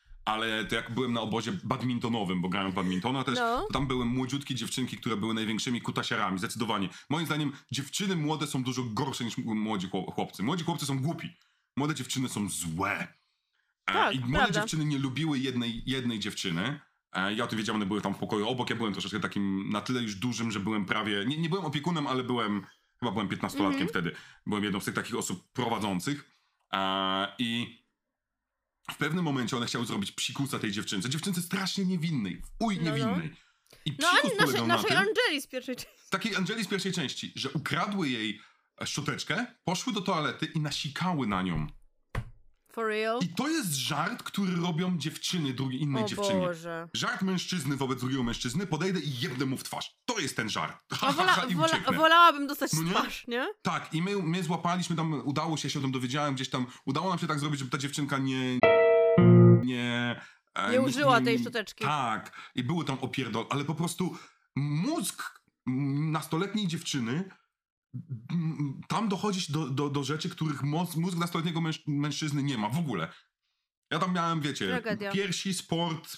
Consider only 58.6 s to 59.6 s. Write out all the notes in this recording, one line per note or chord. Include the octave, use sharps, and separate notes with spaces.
A#4 E5
A#2 F3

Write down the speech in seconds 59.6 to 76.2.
Nie, e, Nie użyła tej szczoteczki. Tak, i były tam opierdol, ale po prostu mózg nastoletniej dziewczyny tam dochodzić do, do, do rzeczy, których mózg, nastoletniego męż, mężczyzny nie ma w ogóle. Ja tam miałem, wiecie, Tragedia. piersi, sport,